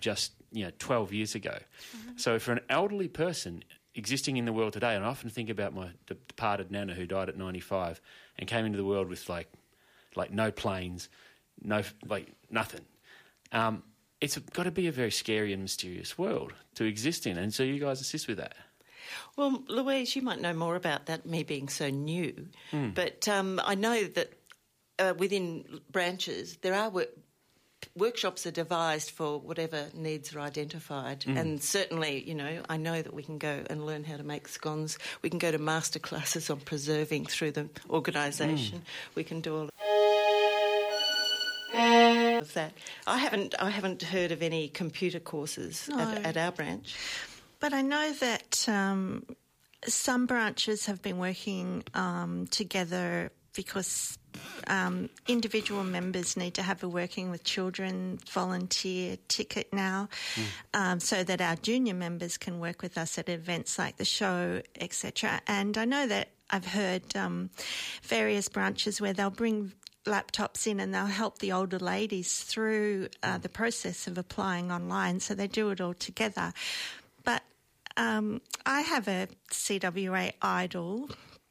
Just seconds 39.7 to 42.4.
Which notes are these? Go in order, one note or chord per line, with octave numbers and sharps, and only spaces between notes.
G#4 D#5
F#6
A#3 B6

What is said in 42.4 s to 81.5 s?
of that. I haven't, I haven't heard of any computer courses No. at, at our branch. But I know that um, some branches have been working um, together because um, individual members need to have a working with children volunteer ticket now, um, so that our junior members can work with us at events like the show, etc. And I know that I've heard um, various branches where they'll bring laptops in and they'll help the older ladies through uh, the process of applying online. So they do it all together. But um, I have a CWA idol.